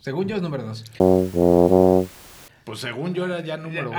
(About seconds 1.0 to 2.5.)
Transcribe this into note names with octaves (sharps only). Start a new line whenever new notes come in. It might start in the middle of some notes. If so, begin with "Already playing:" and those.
Already playing: F#2
F2
F#2